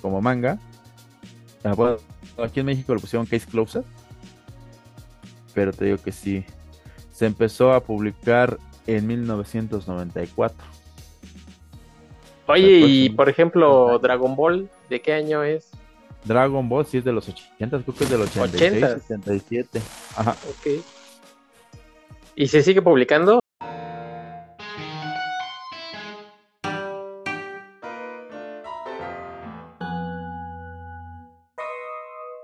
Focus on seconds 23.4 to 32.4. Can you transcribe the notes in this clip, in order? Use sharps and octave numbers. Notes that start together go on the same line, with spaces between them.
E2 A#2 D3 C#4 F5 A#5
G#3
D#3
F#5
F#5
C6
E4
G#3
G3
G4
A#3 D#4 F4 A#4 B4
A3 D4 F4
E5 A#5 B5
C4 G4 A4 B4 C5
D#1 F2 C3 F4 D#6 B6
E2 A2
F2 B3 G#5 F#6
B4 D#5 C6 C#6 D#6 E6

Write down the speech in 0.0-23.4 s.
como manga. Ah, aquí en México lo pusieron Case Closer, pero te digo que sí. Se empezó a publicar en 1994. Oye, y por ejemplo, Dragon Ball, ¿de qué año es? Dragon Ball sí es de los 80, creo que es del 86, 87. Ajá. Ok. ¿Y se sigue publicando?